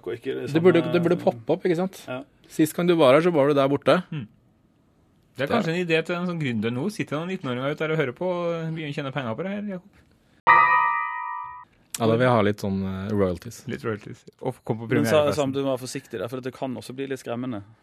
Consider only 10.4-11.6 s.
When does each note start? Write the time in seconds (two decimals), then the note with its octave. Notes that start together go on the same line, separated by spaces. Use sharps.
10.47 A#5 B5 D6 D#6 A#6 B6